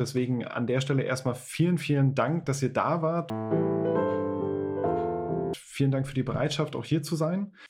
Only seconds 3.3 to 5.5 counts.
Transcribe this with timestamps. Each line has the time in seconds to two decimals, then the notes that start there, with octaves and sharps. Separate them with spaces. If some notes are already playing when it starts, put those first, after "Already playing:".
Already playing: A2
3.51 E3 G3
3.85 B4
3.95 G2 A4 C5
4.40 D3 G3
4.77 B4
4.84 E2 F4 A4
5.28 C3 E3 G3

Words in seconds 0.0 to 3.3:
Deswegen an der Stelle erstmal vielen, vielen Dank, dass ihr da wart.